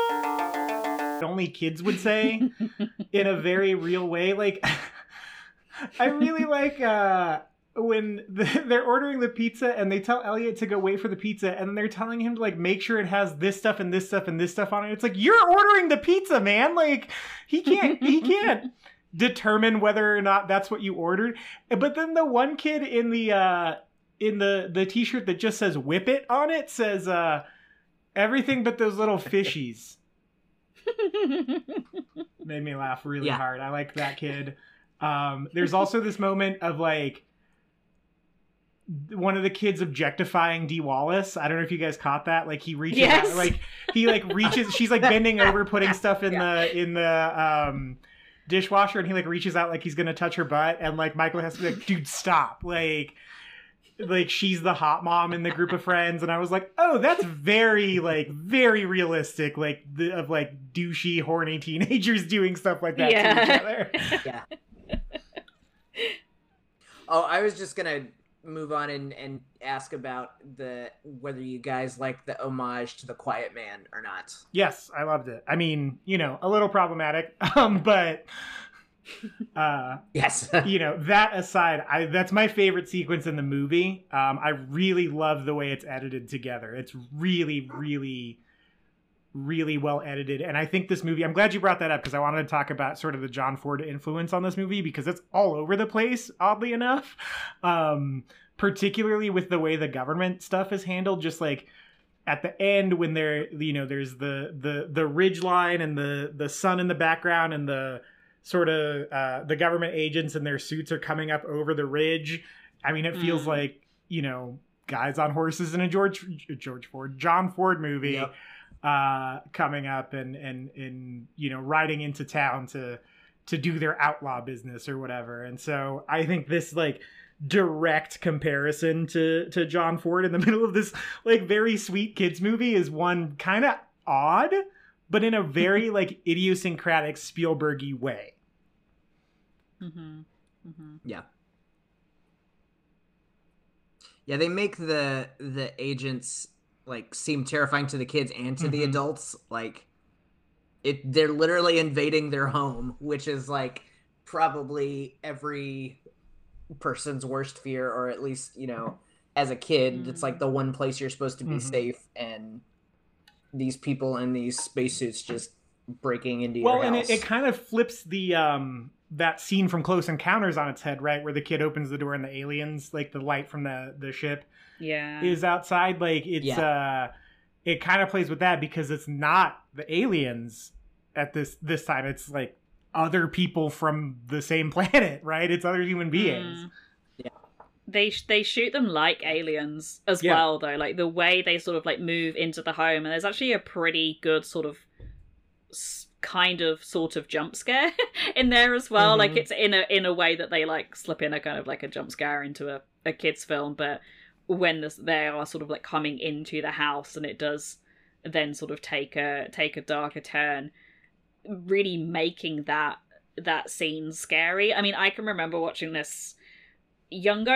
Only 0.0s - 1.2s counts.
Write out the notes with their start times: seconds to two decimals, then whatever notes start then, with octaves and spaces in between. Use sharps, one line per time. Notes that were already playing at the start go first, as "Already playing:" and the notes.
Already playing: A#4
0.09 D3
0.23 D3
0.39 F3
0.54 D3
0.69 A3
0.84 D3
0.99 D3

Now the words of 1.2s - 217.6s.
only kids would say in a very real way. Like I really like uh when the, they're ordering the pizza and they tell Elliot to go wait for the pizza and then they're telling him to like make sure it has this stuff and this stuff and this stuff on it. It's like you're ordering the pizza, man. Like he can't he can't determine whether or not that's what you ordered. But then the one kid in the uh in the the t-shirt that just says whip it on it says uh everything but those little fishies. Made me laugh really Yeah. hard. I like that kid. Um there's also this moment of like one of the kids objectifying Dee Wallace. I don't know if you guys caught that. Like he reaches Yes. out, like he like reaches she's like bending over putting stuff in the in the um dishwasher and he like reaches out like he's gonna touch her butt and like Michael has to be like, dude, stop. Like like she's the hot mom in the group of friends and I was like, oh, that's very like very realistic, like the of like douchey, horny teenagers doing stuff like that to each other. yeah. Oh, I was just gonna move on and, and ask about the whether you guys like the homage to the Quiet Man or not. Yes, I loved it. I mean, you know, a little problematic, um, but uh, Yes. you know, that aside, I that's my favorite sequence in the movie. Um, I really love the way it's edited together. It's really, really, really well edited, and I think this movie. I'm glad you brought that up because I wanted to talk about sort of the John Ford influence on this movie because it's all over the place. Oddly enough, um, particularly with the way the government stuff is handled, just like at the end when there you know there's the the the ridge line and the the sun in the background and the sort of uh, the government agents and their suits are coming up over the ridge. I mean, it feels Mm. like you know guys on horses in a George George Ford John Ford movie Yep. Uh, coming up and and and you know riding into town to to do their outlaw business or whatever. And so I think this like direct comparison to to John Ford in the middle of this like very sweet kids movie is one kind of odd, but in a very like idiosyncratic Spielbergy way. Mm-hmm. Mm-hmm. Yeah. Yeah, they make the the agents like seem terrifying to the kids and to the Mhm. adults. Like it they're literally invading their home, which is like probably every person's worst fear or at least, you know, as a kid, it's like the one place you're supposed to be Mhm. safe and these people in these spacesuits just breaking into Well, your and house. it, it kind of flips the um that scene from Close Encounters on its head, right, where the kid opens the door and the aliens, like the light from the the ship, Yeah. is outside. Like it's uh, it kind of plays with that because it's not the aliens at this this time. It's like other people from the same planet, right? It's other human beings. Mm. they sh- they shoot them like aliens as Yeah. well though like the way they sort of like move into the home and there's actually a pretty good sort of s- kind of sort of jump scare in there as well. Like Mhm. it's in a in a way that they like slip in a kind of like a jump scare into a, a kids film but when this, they are sort of like coming into the house and it does then sort of take a take a darker turn really making that that scene scary. I mean i can remember watching this younger.